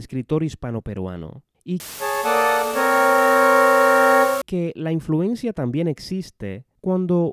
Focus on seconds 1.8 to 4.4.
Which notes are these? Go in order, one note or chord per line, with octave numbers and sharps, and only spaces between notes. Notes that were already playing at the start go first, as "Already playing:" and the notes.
G#4 C#5 A5
A#3 A4 D5 F#5 A5 D#6
C4 A#4 C#5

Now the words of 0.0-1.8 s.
escritor hispano-peruano, y